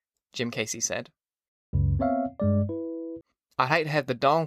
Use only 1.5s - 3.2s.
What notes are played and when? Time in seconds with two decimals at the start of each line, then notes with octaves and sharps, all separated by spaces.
1.73 C#2 F#2 C#3
1.99 B3 C4 C#5 E5 F5
2.40 G2 G#3 D5
2.69 E4 B4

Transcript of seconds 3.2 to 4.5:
I'd hate to have the dawn